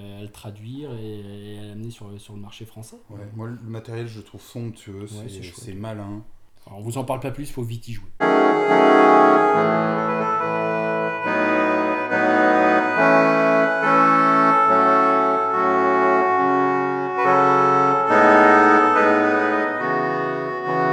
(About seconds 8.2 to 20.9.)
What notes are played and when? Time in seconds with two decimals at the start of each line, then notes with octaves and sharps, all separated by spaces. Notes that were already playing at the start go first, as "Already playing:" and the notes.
Already playing: D#3 F#3 A3 C#4 G#4
8.68 D#3 F#3 A3 C#4
9.54 A2 E3 A3
9.96 A4
10.08 B4
10.19 A4
10.39 A2 E3 A3 B4
11.24 A2 F#3 B3 D#4
12.10 A2 F#3 B3 D#4 B4
12.95 E3 A3 C#4
13.82 E3 A3 C#4 A4
14.67 A2 F#3 A3 C#4
15.52 A2 F#3 A3 C#4 F#4
16.38 C#3 F#3 C#4
17.17 B4
17.23 C#3 F#3 C#4 A4
18.09 A2 G#3 B3 D#4
18.95 A2 G#3 B3 D#4 B4
19.23 B4
19.51 D#5
19.80 C#3 E3 B3 F#4
20.66 C#3 E3 B3